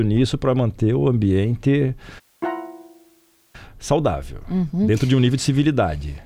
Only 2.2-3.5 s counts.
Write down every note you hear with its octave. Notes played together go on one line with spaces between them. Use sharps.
E4 F4 F#5 A#5